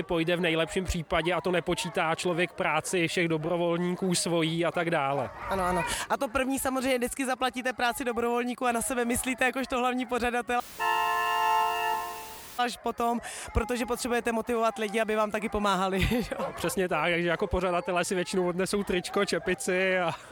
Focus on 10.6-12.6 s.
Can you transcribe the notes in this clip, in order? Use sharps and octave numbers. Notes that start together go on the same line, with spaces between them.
F4 A4 A5 A#5